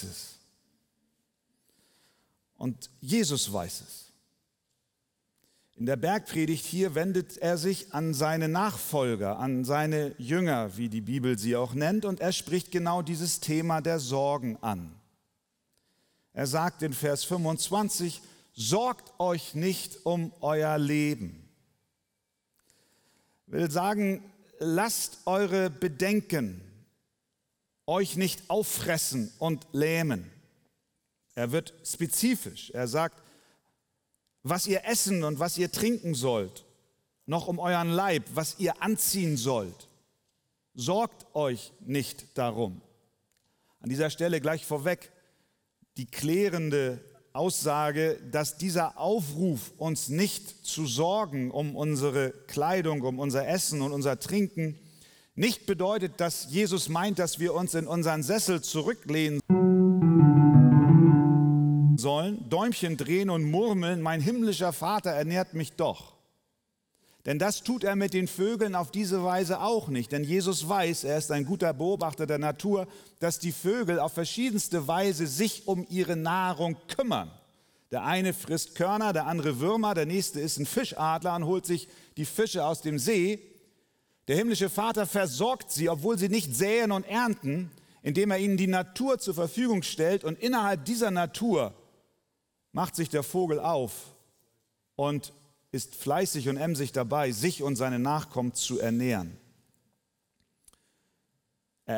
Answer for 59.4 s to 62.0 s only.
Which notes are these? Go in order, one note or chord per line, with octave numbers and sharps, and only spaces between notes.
F#3
E3
D3
D3
B2
D3
D3
E3
D3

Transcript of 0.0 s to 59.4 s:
es. Und Jesus weiß es. In der Bergpredigt hier wendet er sich an seine Nachfolger, an seine Jünger, wie die Bibel sie auch nennt, und er spricht genau dieses Thema der Sorgen an. Er sagt in Vers 25, sorgt euch nicht um euer Leben. Ich will sagen, lasst eure Bedenken euch nicht auffressen und lähmen. Er wird spezifisch. Er sagt, was ihr essen und was ihr trinken sollt, noch um euren Leib, was ihr anziehen sollt. Sorgt euch nicht darum. An dieser Stelle gleich vorweg die klärende Aussage, dass dieser Aufruf, uns nicht zu sorgen um unsere Kleidung, um unser Essen und unser Trinken, nicht bedeutet, dass Jesus meint, dass wir uns in unseren Sessel zurücklehnen